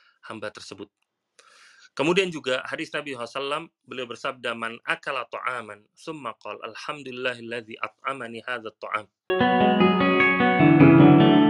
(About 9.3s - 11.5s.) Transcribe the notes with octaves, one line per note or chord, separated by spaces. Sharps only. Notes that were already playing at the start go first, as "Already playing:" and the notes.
Already playing: F#3 C#5
B3
G#3
F#3 G#4
C#4
C#5
B3
D3 E3
C#3 E3
D3 F#3
A3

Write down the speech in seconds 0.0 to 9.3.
hamba tersebut. Kemudian juga hadis Nabi SAW, beliau bersabda, Man akala ta'aman, summa qal, Alhamdulillahilladzi at'amani hadha ta'am.